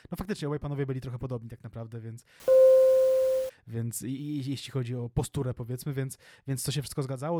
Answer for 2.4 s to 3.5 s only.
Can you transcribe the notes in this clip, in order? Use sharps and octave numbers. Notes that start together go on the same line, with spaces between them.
C5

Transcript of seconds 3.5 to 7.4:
więc i, i, jeśli chodzi o posturę powiedzmy, więc, więc to się wszystko zgadzało.